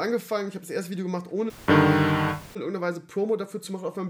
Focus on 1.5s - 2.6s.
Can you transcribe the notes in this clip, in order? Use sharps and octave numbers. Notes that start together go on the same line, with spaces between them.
G2 D3 D#3